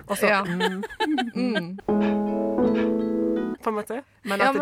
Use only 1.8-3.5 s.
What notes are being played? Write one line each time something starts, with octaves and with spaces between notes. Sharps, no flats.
G#3 B3 E4 A4 C#5 E5
B3 E4 A4 C#5 E5
B3
A3 E4 G#4 B4
E4 G#4 B4
F#3 B3 D#4 F#4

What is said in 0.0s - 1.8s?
Og så Ja. mm, Mm.